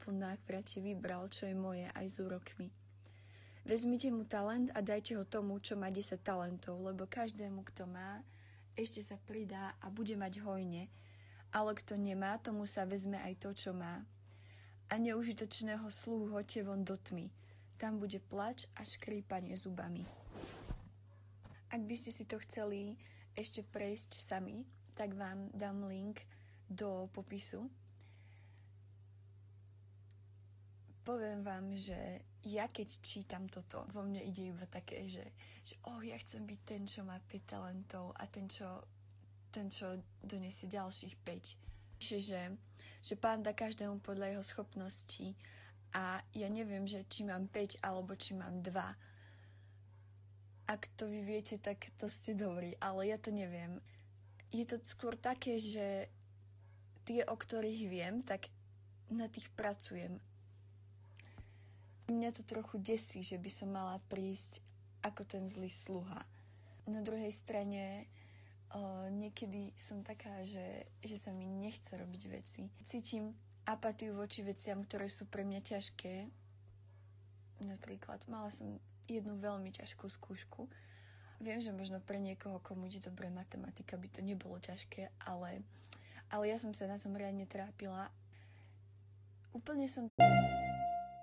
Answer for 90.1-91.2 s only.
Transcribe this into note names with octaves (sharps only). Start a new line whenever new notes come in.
C2 F5